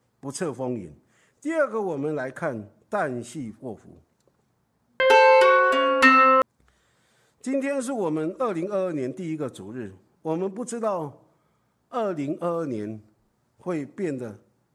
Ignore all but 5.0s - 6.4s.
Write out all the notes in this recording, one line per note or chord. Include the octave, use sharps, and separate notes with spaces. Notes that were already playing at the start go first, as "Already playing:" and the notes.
Already playing: C5
A4
F#4
C#4
C4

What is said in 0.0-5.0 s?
不测风云。第二个，我们来看旦夕祸福。